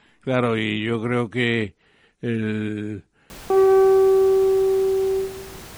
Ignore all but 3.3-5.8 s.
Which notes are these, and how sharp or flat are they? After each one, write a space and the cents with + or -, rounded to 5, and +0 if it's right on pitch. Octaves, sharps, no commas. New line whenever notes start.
G4 -35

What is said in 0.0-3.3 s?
claro, y yo creo que el,